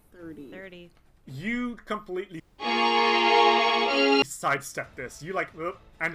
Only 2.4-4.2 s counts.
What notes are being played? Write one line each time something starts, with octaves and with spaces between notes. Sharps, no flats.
A#3 F4 G#4 C#6
C#6
C#6
C#4 G#4 F6